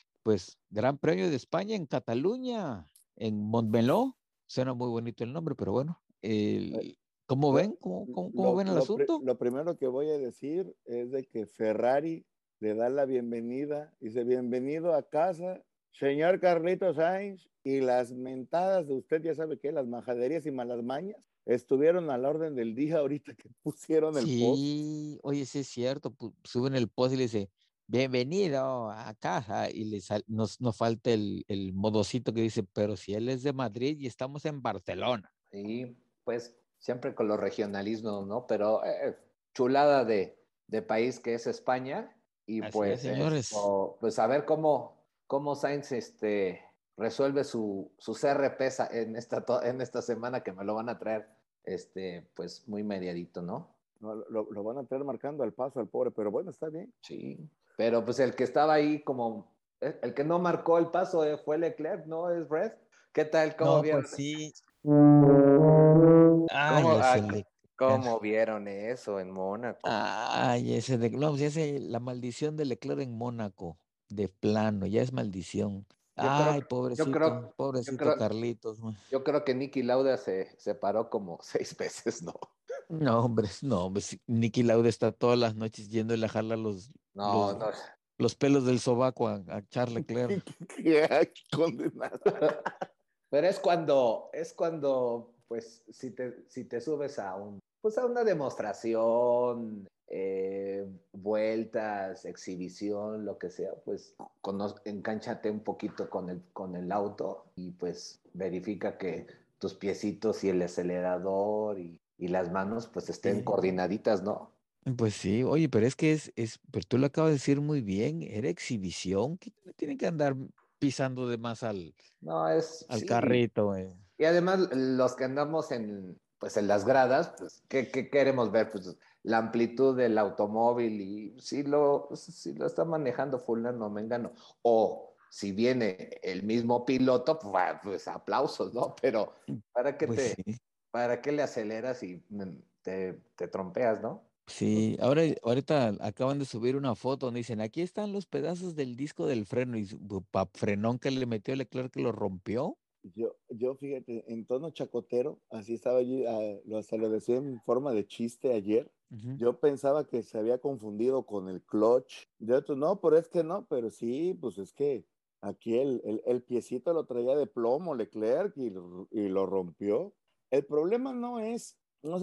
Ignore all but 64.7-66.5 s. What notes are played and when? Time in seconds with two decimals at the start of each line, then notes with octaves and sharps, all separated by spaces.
64.87 D3
65.22 C#3
65.57 D#3
65.93 E3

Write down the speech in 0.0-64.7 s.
pues Gran Premio de España en Cataluña, en Montmeló. Suena muy bonito el nombre, pero bueno. el- ¿cómo ven? ¿Cómo, cómo- cómo Lo- ven el lo asunto? lo primero que voy a decir es de que Ferrari le da la bienvenida, dice, bienvenido a casa, señor Carlito Sainz, y las mentadas de usted, ya sabe que las majaderías y malas mañas estuvieron a la orden del día ahorita que pusieron el post. Sí, oye, sí es cierto. Suben el post y le dice, bienvenido a casa. Y le sal- nos, nos falta el, el modocito que dice, pero si él es de Madrid y estamos en Barcelona. Y pues siempre con los regionalismos, ¿no? Pero eh, chulada de, de país que es España. Y Así pues, es, señores. esto, pues a ver cómo, cómo Sainz este, resuelve su, su CRP en esta, to- en esta semana que me lo van a traer, este, pues muy mediadito, ¿no? No, lo, lo van a traer marcando al paso al pobre, pero bueno, está bien. Sí. Pero pues el que estaba ahí como, eh, el que no marcó el paso eh, fue Leclerc, ¿no? Es Red. ¿Qué tal? ¿Cómo No, vieron? pues sí.